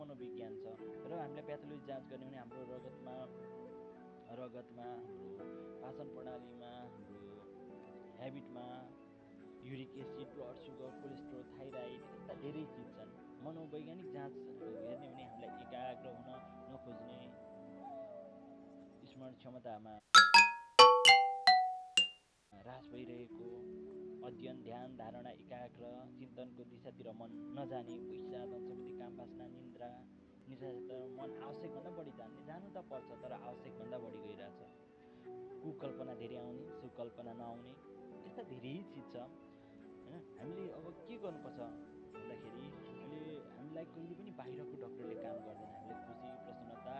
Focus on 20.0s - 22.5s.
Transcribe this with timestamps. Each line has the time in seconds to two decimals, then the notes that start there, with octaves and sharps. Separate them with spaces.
20.15 E6 F6 G#6
20.34 A#5 G#6 D#7
20.79 B4 A5 C#6
21.05 G5 C7 F7 F#7
21.47 F#5
21.97 F7